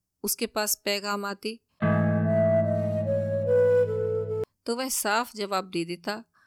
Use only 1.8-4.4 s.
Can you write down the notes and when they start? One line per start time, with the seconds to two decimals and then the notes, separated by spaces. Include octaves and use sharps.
1.81 G#2 E3 A3 D#5
2.24 E5
2.64 D#5
3.05 C#5
3.46 B4
3.87 A4
4.28 A4